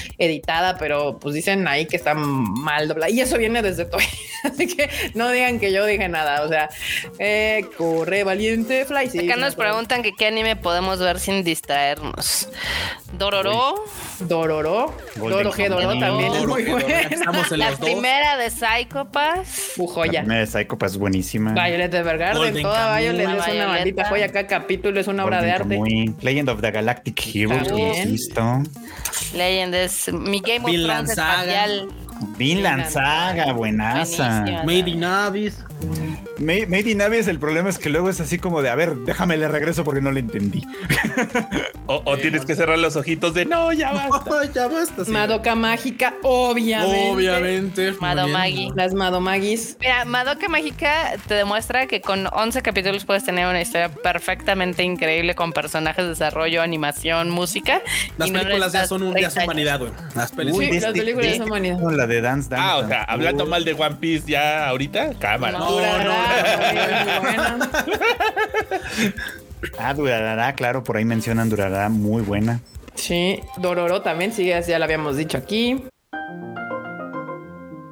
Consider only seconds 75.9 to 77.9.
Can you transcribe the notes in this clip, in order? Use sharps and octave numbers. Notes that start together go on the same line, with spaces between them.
D#4 G5 G6
F3
A#2
A#2 F5 F6
D#4 C5 C6
F3 F5 F6
C4 D#5 D#6
D#3 C5 C6
F4 C5 C6
F2
C4
D#3